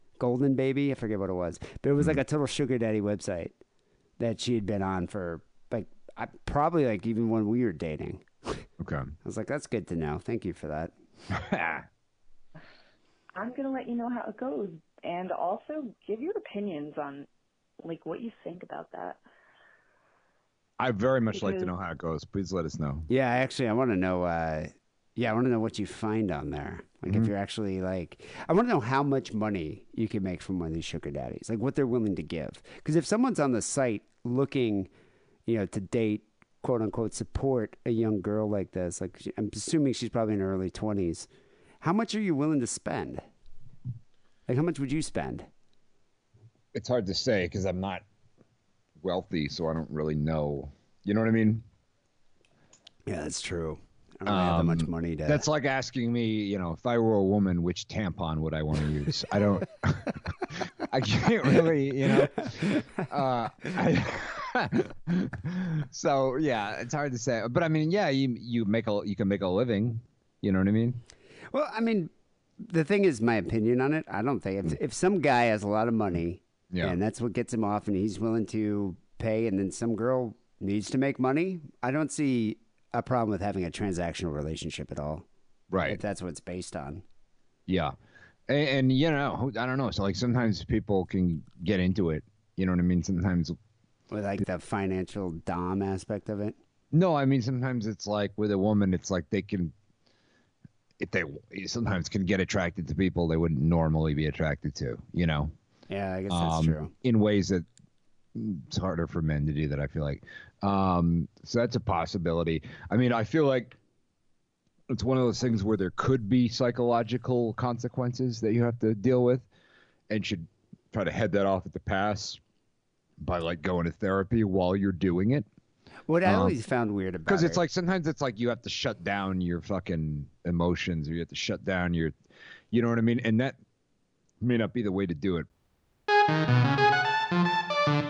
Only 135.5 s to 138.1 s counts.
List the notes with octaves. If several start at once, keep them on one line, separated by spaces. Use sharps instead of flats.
G#4
D#3
B2
C#3
G#4
F#5
A5
F3
A5
D5
D3